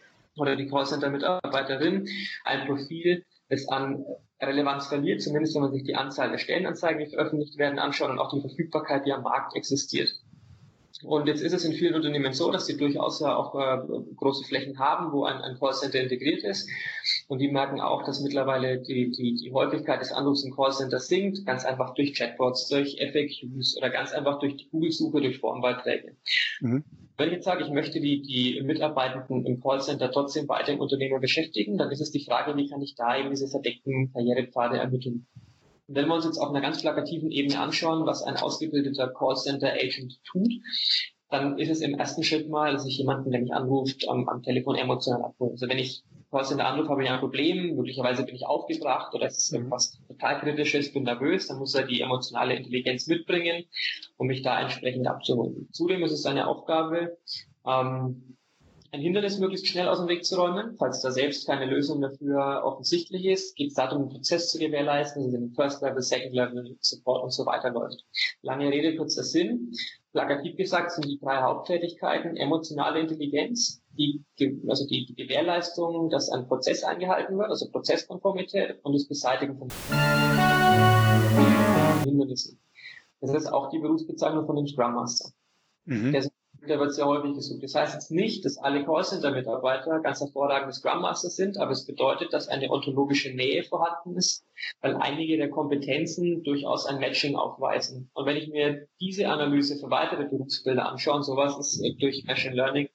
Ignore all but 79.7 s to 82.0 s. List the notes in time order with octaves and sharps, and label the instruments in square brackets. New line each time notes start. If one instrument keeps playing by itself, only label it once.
[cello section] D3 A3 [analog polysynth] A5 F6
[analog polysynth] F#4 F#6
[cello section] A2
[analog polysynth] G#3 C#4 D4
D#3 F#3 G#3